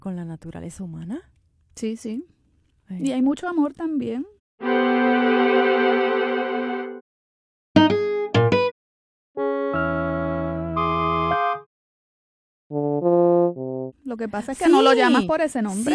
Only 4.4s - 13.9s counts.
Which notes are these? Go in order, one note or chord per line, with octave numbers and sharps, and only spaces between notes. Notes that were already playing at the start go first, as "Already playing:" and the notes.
B3 G4 A4 C5 F#5
D#4
G#4
A#2
B4
C#4 G#4
E2 E4 E6 F6
G#4 C6 D6 D#6
F5 G6
D3
F3
C3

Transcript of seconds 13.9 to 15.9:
Lo que pasa es que no lo llamas por ese nombre.